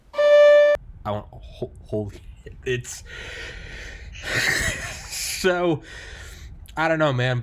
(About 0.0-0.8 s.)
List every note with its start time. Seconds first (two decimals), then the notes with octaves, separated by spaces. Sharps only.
0.15 D5